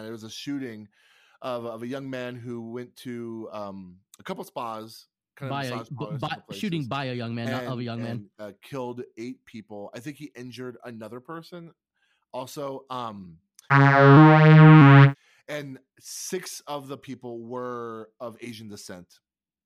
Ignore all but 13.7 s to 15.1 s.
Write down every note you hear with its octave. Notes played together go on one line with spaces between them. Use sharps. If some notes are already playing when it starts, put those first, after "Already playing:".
Already playing: C#3
D#3
C#3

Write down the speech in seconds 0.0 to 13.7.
There was a shooting of, of a young man who went to um a couple spas kind of by a, by, shooting by a young man, not of a young man. uh, killed eight people. I think he injured another person also um